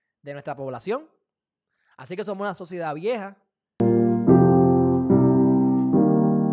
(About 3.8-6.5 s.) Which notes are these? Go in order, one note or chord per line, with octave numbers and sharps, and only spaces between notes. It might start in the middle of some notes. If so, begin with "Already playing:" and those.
Already playing: A#2 G3 A#3 F4
F2 C3 F3 C4 G4
C2 C3 G3
D#3 G3 A#3